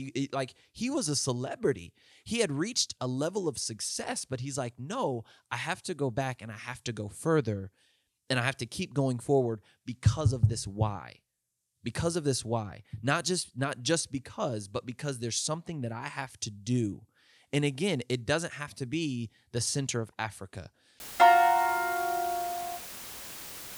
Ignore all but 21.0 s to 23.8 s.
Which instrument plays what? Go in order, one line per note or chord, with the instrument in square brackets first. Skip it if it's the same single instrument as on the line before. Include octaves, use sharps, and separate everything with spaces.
[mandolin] F4 F#4 A#5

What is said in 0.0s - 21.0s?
He like he was a celebrity. He had reached a level of success, but he's like, "No, I have to go back and I have to go further and I have to keep going forward because of this why." Because of this why. Not just not just because, but because there's something that I have to do. And again, it doesn't have to be the center of Africa.